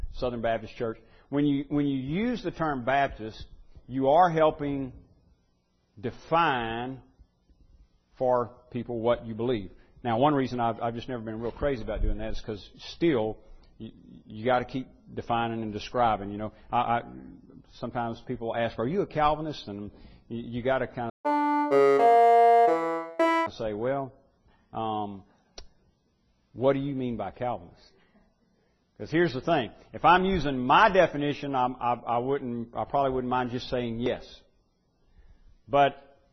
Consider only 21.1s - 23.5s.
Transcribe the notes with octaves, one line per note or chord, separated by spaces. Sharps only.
D4
C#3
A#3
E3
E4